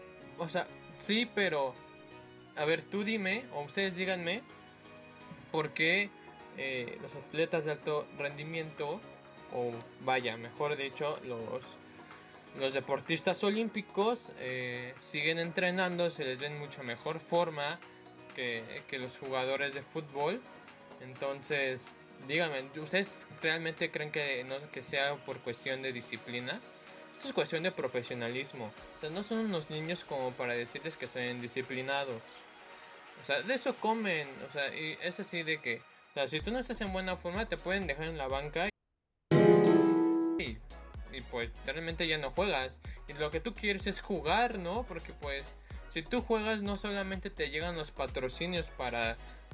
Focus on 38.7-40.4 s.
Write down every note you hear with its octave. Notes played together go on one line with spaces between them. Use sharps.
F3 G3 G#3 B3
E4 A4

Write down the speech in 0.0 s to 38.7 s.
o sea, sí, pero a ver, tú dime, o ustedes díganme, por qué eh, los atletas de alto rendimiento, o vaya, mejor dicho, los, los deportistas olímpicos eh, siguen entrenando, se les ve en mucho mejor forma que, que los jugadores de fútbol. Entonces, díganme, ¿ustedes realmente creen que, no, que sea por cuestión de disciplina? Esto es cuestión de profesionalismo. O sea, no son unos niños como para decirles que son indisciplinados. O sea, de eso comen. O sea, y es así de que, o sea, si tú no estás en buena forma, te pueden dejar en la banca